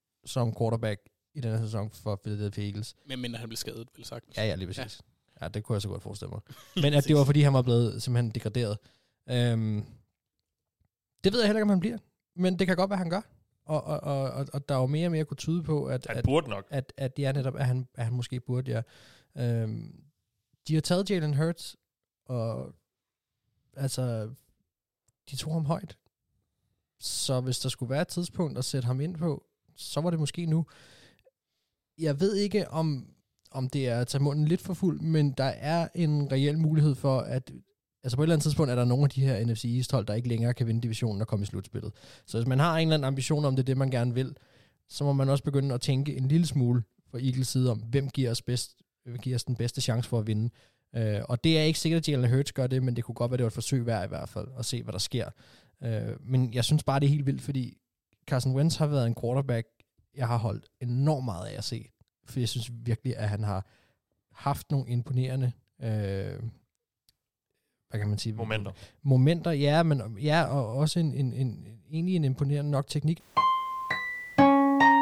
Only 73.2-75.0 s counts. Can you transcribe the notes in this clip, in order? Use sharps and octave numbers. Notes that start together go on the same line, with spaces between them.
C6
B6
C#4
A#5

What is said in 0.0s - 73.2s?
som quarterback i den her sæson for Philadelphia Eagles. Men mindre han blev skadet, vel sagt. Ja, ja, lige præcis. Ja, det kunne jeg så godt forestille mig. Men at det var, fordi han var blevet simpelthen degraderet. Øhm, det ved jeg heller ikke, om han bliver. Men det kan godt være, han gør. Og, og, og, og, og der er jo mere og mere kunne tyde på, at, Han at, burde nok. at, at ja, netop, at han, at han måske burde, ja. Øhm, de har taget Jalen Hurts, og altså, de tog ham højt. Så hvis der skulle være et tidspunkt at sætte ham ind på, så var det måske nu. Jeg ved ikke, om, om det er at tage munden lidt for fuld, men der er en reel mulighed for, at altså på et eller andet tidspunkt er der nogle af de her NFC East hold, der ikke længere kan vinde divisionen og komme i slutspillet. Så hvis man har en eller anden ambition om det, er det man gerne vil, så må man også begynde at tænke en lille smule fra Eagles side om, hvem giver os, bedst, hvem giver os den bedste chance for at vinde. Uh, og det er ikke sikkert, at Jalen Hurts gør det, men det kunne godt være, det var et forsøg værd i hvert fald, at se, hvad der sker. Uh, men jeg synes bare, det er helt vildt, fordi Carson Wentz har været en quarterback, jeg har holdt enormt meget af at se. For jeg synes virkelig, at han har haft nogle imponerende uh, hvad kan man sige? Momenter. Momenter, ja, men ja, og også en, en, en, egentlig en imponerende nok teknik.